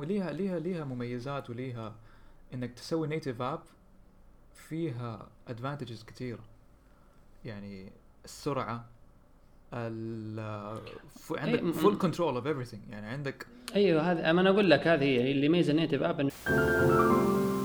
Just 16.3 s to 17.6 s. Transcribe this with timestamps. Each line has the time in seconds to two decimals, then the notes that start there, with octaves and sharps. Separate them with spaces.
16.46 D2 C3 F3 A3 G6
16.58 F6
16.68 G6
16.78 D2 C3 F3 A3 F6
16.89 E6
16.99 D6
17.10 C3 G3 C6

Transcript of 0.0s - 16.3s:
ليها ليها ليها مميزات وليها إنك تسوي native app فيها advantages كثيرة. يعني السرعة ال ف- عندك full control of everything. يعني عندك أيوه هذا أنا أقول لك هذه هي اللي يميز ال native app إنه